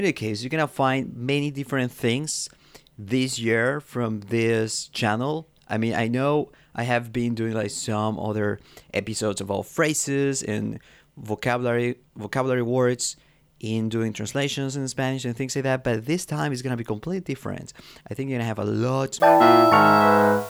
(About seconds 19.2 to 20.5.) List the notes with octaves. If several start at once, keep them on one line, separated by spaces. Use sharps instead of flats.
E3 E4 D5 G5 A5
A#2 E5
G#2 D#3 A5 C#6 F6
B4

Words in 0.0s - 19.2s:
any case, you're gonna find many different things this year from this channel. I mean, I know I have been doing like some other episodes about phrases and vocabulary vocabulary words in doing translations in Spanish and things like that. But this time is going to be completely different. I think you're going to have a lot